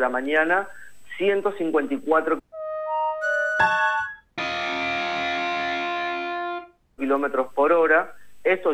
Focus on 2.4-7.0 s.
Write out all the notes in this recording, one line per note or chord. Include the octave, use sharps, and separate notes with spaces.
D#5
A#5
D5 F#6
A5 C#6 G#6
F4 D#5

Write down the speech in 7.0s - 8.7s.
kilómetros por hora. Esto